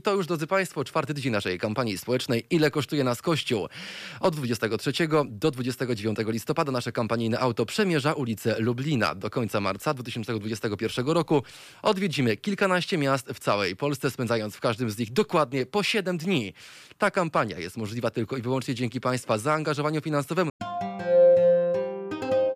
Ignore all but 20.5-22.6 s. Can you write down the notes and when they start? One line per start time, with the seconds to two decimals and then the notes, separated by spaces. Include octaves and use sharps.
20.61 F4
20.81 G3
20.99 F3
21.37 F3
21.74 G3
22.11 D#4
22.22 C4
22.31 D#4